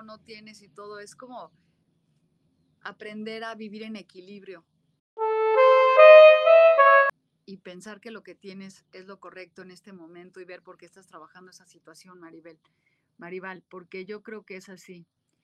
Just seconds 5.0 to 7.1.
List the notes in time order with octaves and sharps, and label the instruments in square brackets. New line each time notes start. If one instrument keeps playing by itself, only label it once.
[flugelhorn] A4
C5
D#5
E5
C#5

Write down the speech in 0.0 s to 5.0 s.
no tienes y todo, es como aprender a vivir en equilibrio